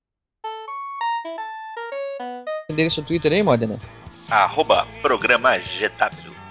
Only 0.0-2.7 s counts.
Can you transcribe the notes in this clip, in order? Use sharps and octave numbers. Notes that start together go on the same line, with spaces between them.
A4
C#6
A#5
E4
A5
A#4
C#5
B3
D#5